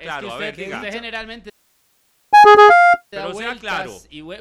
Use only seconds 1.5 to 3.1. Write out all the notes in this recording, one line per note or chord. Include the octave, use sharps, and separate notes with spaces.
G#5
G#4
G#4
F5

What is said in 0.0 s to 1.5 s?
claro. a usted, ver, diga. usted generalmente